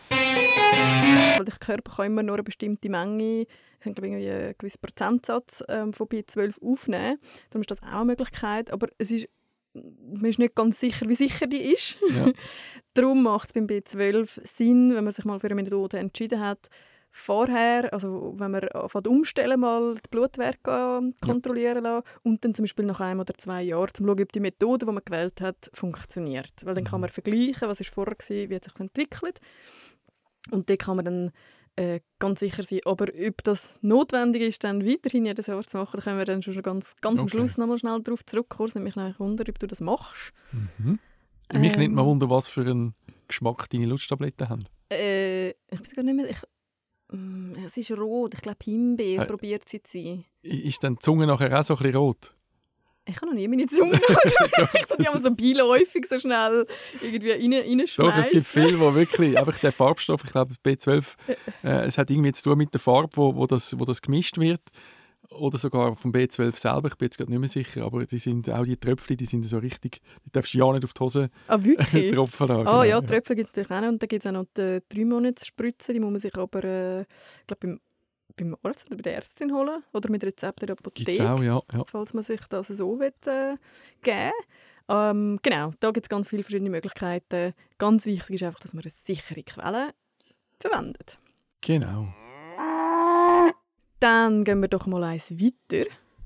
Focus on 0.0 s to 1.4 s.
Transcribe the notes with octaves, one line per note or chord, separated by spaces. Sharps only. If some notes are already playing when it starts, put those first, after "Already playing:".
C4
B4
G#4
C3 C4
C#3
D4 E4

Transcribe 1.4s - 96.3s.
weil der Körper kann immer nur eine bestimmte Menge, sind glaube ich irgendwie ein gewisser Prozentsatz ähm, von B12 aufnehmen. Darum ist das auch eine Möglichkeit, aber es ist, man ist nicht ganz sicher, wie sicher die ist. Ja. Darum macht es beim B12 Sinn, wenn man sich mal für eine Methode entschieden hat, vorher, also wenn man anfängt umstellen, mal die Blutwerte kontrollieren lassen und dann zum Beispiel nach einem oder zwei Jahren, um zu schauen, ob die Methode, die man gewählt hat, funktioniert. Weil dann kann man vergleichen, was ist vorher war, wie hat sich das entwickelt. Und dann kann man dann äh, ganz sicher sein. Aber ob das notwendig ist, dann weiterhin jedes Jahr zu machen, da können wir dann schon ganz, ganz am Okay. Schluss nochmal schnell darauf zurückkommen. Es nimmt mich Wunder, ob du das machst. Mhm. Mich Ähm. nimmt mal Wunder, was für einen Geschmack deine Lutschtabletten haben. Äh, ich weiß gar nicht mehr. Ich, Mm, es ist rot. Ich glaube, Himbeer Äh. probiert sie zu sein. Ist dann die Zunge nachher auch so ein bisschen rot? Ich habe noch nie meine Zunge. Ich habe so beiläufig so schnell irgendwie rein, Doch, es gibt viele, wo wirklich einfach der Farbstoff, ich glaube B12, äh, es hat irgendwie zu tun mit der Farbe, wo, wo, das, wo das gemischt wird. Oder sogar vom B12 selber, ich bin jetzt gerade nicht mehr sicher, aber die sind, auch die Tröpfchen, die sind so richtig, die darfst du ja nicht auf die Hose Ah, wirklich? tropfen lassen. Ah genau, ja, Tröpfchen gibt es natürlich auch noch. Und dann gibt es auch noch die drei Monatsspritze. Die muss man sich aber, äh, ich glaube, beim, beim Arzt oder bei der Ärztin holen. Oder mit Rezept in der Apotheke. auch, ja. ja. falls man sich das so will, äh, geben ähm, Genau, da gibt es ganz viele verschiedene Möglichkeiten. Ganz wichtig ist einfach, dass man eine sichere Quelle verwendet. Genau. Dann gehen wir doch mal eins weiter.